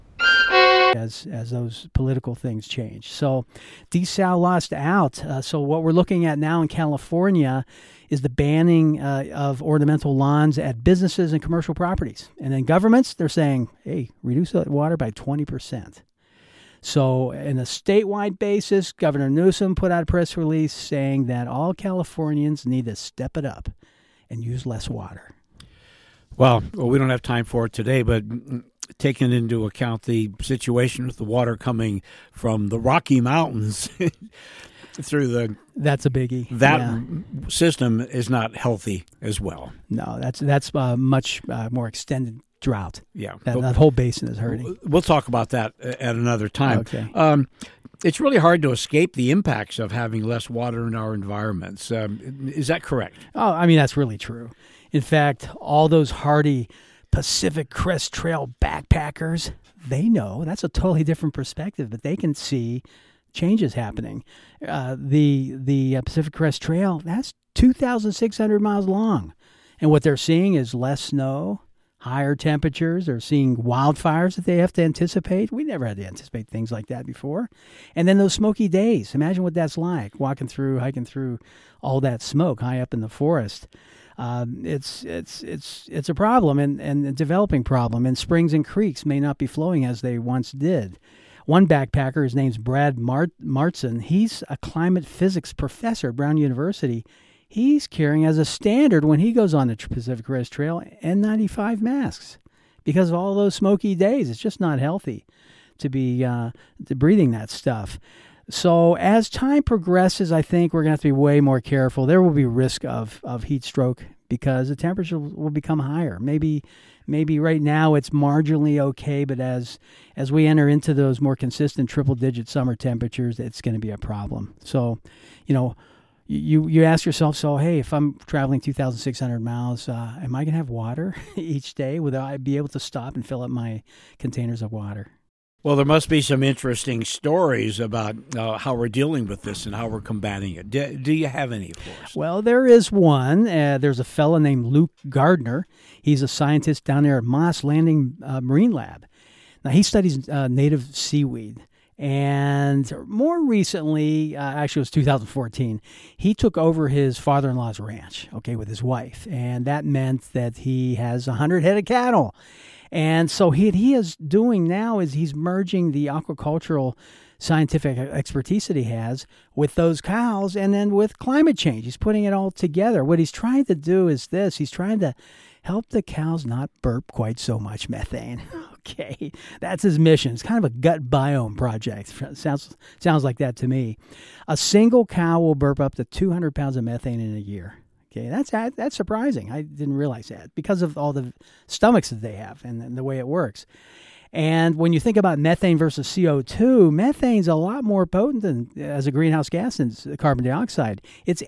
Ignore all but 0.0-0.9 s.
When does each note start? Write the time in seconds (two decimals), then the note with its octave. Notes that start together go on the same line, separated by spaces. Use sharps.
0.20 F6 G6
0.51 F#4 C5